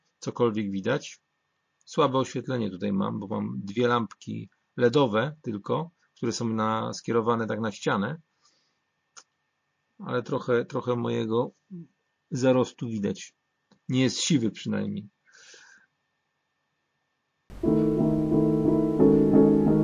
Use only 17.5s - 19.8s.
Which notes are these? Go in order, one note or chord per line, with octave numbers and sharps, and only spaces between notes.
D#3 A3 E4
D#3 A3 E4
D#3 A3 E4
D#3 A3 E4
D#3 G#3 C#4 F#4 A4
D#3 G#3 C#4 F#4 A4
D#3 G#3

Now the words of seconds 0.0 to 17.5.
cokolwiek widać. Słabe oświetlenie tutaj mam, bo mam dwie lampki LEDowe tylko, które są na, skierowane tak na ścianę, ale trochę, trochę mojego zarostu widać. Nie jest siwy przynajmniej.